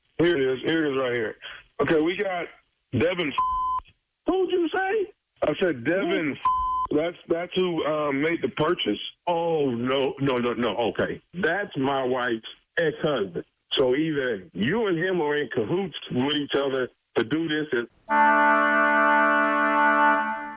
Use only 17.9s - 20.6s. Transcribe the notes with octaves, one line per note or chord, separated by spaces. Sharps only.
A3 D4